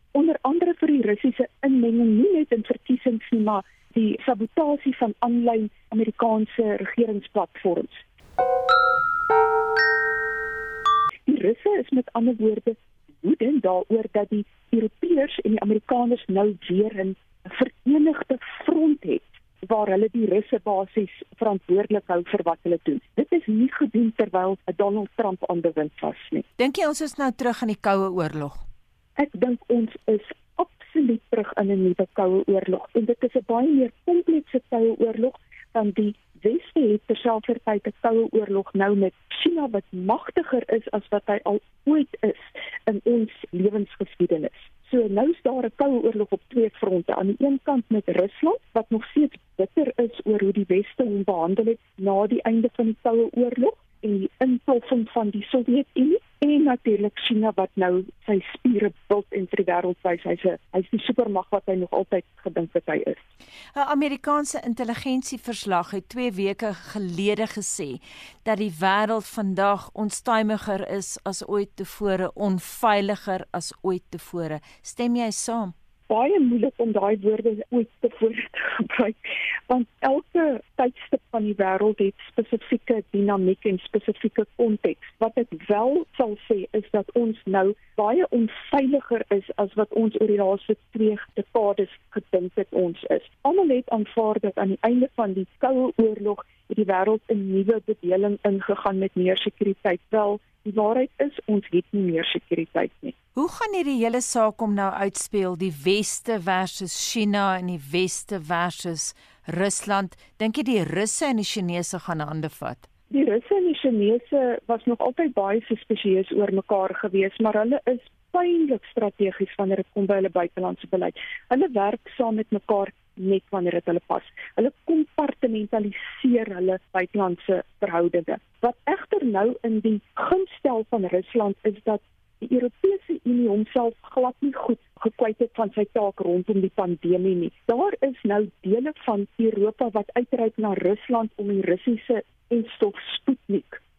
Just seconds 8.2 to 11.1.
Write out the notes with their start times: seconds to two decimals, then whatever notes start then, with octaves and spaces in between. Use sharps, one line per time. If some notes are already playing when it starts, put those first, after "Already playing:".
8.39 B4 C5 F#5
8.69 E6 F6
9.30 A4 G5 A#5
9.77 G6 A#6
10.86 D6